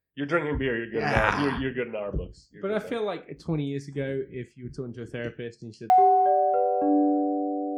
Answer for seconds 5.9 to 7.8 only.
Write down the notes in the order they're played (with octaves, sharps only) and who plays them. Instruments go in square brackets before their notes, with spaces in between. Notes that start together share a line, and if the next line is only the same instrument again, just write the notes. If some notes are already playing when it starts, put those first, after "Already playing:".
Already playing: [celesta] F#5
G4
D5
B4
D4